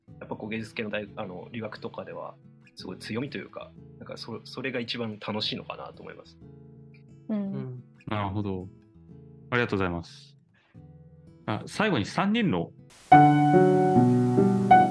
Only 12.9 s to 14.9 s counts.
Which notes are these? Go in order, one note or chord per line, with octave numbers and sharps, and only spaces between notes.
D3 F#5
F#3
B2
G3
F#5